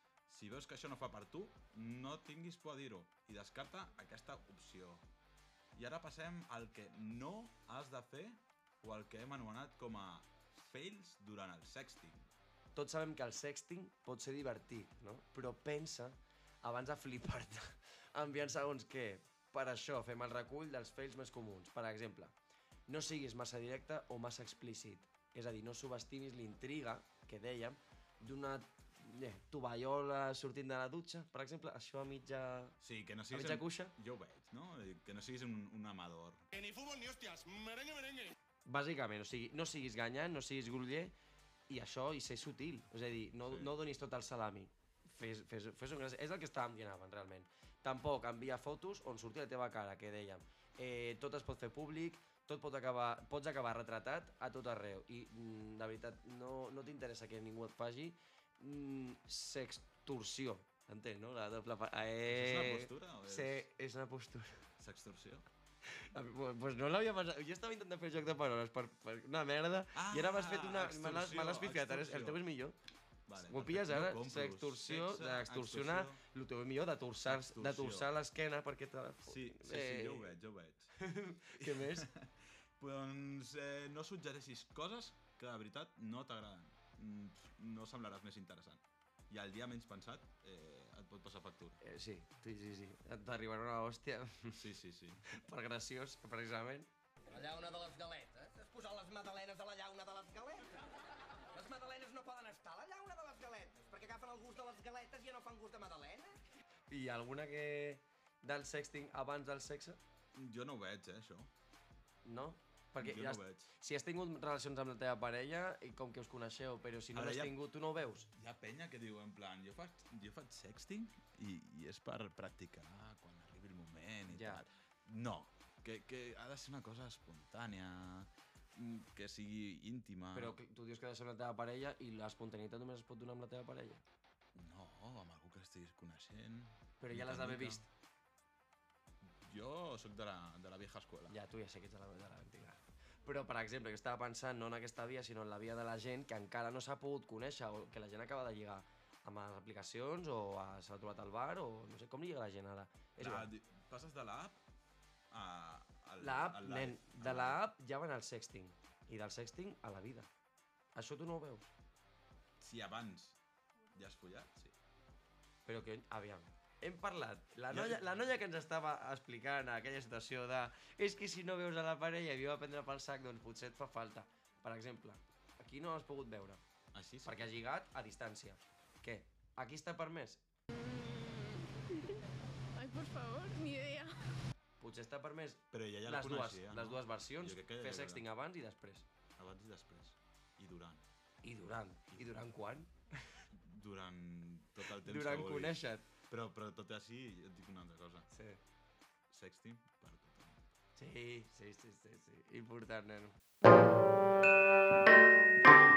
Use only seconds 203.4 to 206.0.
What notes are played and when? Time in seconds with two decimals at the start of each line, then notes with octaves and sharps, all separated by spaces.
203.65 A1 A#2 F3 G3 G#4 A4 C#5
204.43 F#6 D#7 E7
205.07 A3 F#4 D#5 A#6
205.65 D3 C4 G4 D6 A6 A#6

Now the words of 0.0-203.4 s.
Si veus que això no fa per tu, no tinguis por a dir-ho i descarta aquesta opció. I ara passem al que no has de fer o el que hem anomenat com a fails durant el sexting. Tots sabem que el sexting pot ser divertit, no? Però pensa, abans de flipar-te, enviant segons què. Per això fem el recull dels fails més comuns. Per exemple, no siguis massa directe o massa explícit. És a dir, no subestimis l'intriga, que dèiem, d'una eh, tovallola sortint de la dutxa, per exemple, això a mitja... Sí, que no A siguis... mitja un- cuixa? Jo ho veig, no? Que no siguis un, un amador. Que ni fútbol ni hostias, merengue, merengue. Bàsicament, o sigui, no siguis ganyant, no siguis gruller, i això, i ser sutil. És a dir, no, Sí. no donis tot el salami. Fes, fes, fes un gràcia. És el que estàvem dient abans, realment. Tampoc enviar fotos on surti la teva cara, que dèiem. Eh, tot es pot fer públic, tot pot acabar, pots acabar retratat a tot arreu. I, mm, de veritat, no, no t'interessa que ningú et faci mm, sextorsió. Entens, no? La doble... Eh, és una postura o és- Sí, és una postura. Sextorsió. Pues no l'havia pensat. Jo estava intentant fer joc de paraules per, per una merda Ah, i ara m'has fet una... Me l'has pifiat, ara el teu és millor. Vale, Ho pilles ara? no. Sextorsió, d'extorsionar, el teu és millor, de torçar l'esquena perquè te la... Sí, sí, sí, jo ho veig, jo ho veig. Què més? doncs eh, no suggereixis coses que de veritat no t'agraden. Mm, No semblaràs més interessant. I el dia menys pensat eh, et pot passar factura. Eh, sí, sí, sí, sí. T'arribarà una hòstia Sí, sí, sí. per graciós, precisament. La llauna de les galetes? Has posat les madalenes a la llauna de les galetes? Les madalenes no poden estar a la llauna de les galetes, perquè agafen el gust de les galetes i ja no fan gust de madalena. I alguna que... del sexting abans del sexe? Jo no ho veig, eh, això. No? Perquè Jo ja no has- veig. si has tingut relacions amb la teva parella, i com que us coneixeu, però si no l'has ja- tingut, tu no ho veus? Hi ha penya que diu, en plan, jo faig, jo faig sexting i, i és per practicar quan arribi el moment i Ja. tal. No, que, que ha de ser una cosa espontània, mm, que sigui íntima. Però tu dius que ha de ser la teva parella i l'espontaneïtat només es pot donar amb la teva parella. No, amb algú que estiguis coneixent. Però ja l'has d'haver vist. Jo sóc de la, de la vieja escuela. Ja, tu ja sé que ets de la, de l'antiga. Però, per exemple, que estava pensant no en aquesta via, sinó en la via de la gent que encara no s'ha pogut conèixer, o que la gent acaba de lligar amb les aplicacions, o s'ha trobat al bar, o no sé, com lliga la gent ara? És La, igual. passes de l'app a... L'app, nen, de l'app ja van al sexting, i del sexting a la vida. Això tu no ho veus? Si abans ja has follat, sí. Però que, aviam, hem parlat. La Ja- noia, la noia que ens estava explicant aquella situació de és que si no veus a la parella i viu a prendre pel sac, doncs potser et fa falta. Per exemple, aquí no has pogut veure. Així sí. Perquè has lligat a distància. Què? Aquí està permès? Ai, por favor, ni idea. Potser està permès Però ella la les, dues, coneixia, les no? dues versions, que fer era- sexting abans i després. Abans i després. I durant. I durant. I durant quan? Durant tot el temps Durant que vulguis. conèixer-te. Però, però tot i així, et dic una altra cosa. Sí. Sexting per tothom. Sí, sí, sí, sí, sí. Important, nen.